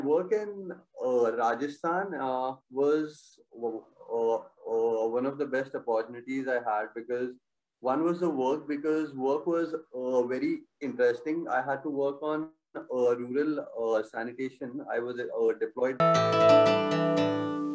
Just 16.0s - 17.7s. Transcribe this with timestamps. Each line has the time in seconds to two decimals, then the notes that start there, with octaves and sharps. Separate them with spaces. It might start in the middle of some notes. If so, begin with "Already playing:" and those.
Already playing: E3 A4 B4
16.14 A2 G4
16.32 E4
16.40 A2
16.49 D4
16.66 G3 D4
16.91 E3
17.17 A2 D4